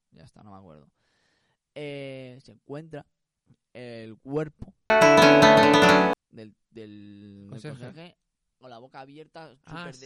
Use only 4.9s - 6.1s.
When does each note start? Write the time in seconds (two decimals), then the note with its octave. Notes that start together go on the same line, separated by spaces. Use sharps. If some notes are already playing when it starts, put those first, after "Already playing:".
Already playing: A3 F#4
5.01 D3 E4
5.17 D3 B3 C#4
5.42 A3 B3
5.57 A3
5.63 D3
5.73 B3
5.82 F#3 D4
5.89 C#4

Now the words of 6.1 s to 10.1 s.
del, del, del Conserje. con la boca abierta, súper Ah, sí.